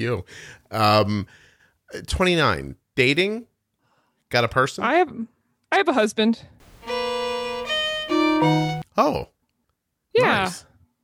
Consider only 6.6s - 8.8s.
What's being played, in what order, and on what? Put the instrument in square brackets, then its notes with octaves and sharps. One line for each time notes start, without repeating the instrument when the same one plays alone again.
[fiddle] A#3 B4
D#5
[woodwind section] D#4 [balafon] F4 [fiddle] D5
[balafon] D#3 [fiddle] F#5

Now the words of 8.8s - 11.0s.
oh, Yeah, nice.